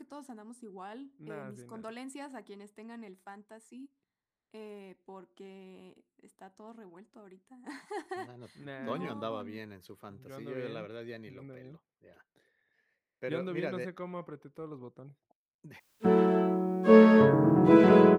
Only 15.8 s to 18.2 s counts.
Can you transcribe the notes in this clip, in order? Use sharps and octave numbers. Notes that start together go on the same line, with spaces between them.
F#3 A3 E4 A4
A3 D#4 A4 C#5
C#3
D#3
E3
F#3
G#3 A3 E4 B4
F#3
G#3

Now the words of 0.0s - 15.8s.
que todos andamos igual. Eh, Nada, mis sí, nada. condolencias a quienes tengan el fantasy, eh, porque está todo revuelto ahorita. Nah, Toño No, andaba bien en su yo ando yo la verdad ya ni lo pelo, ya. Yo ando bien, no sé cómo apreté todos los botones.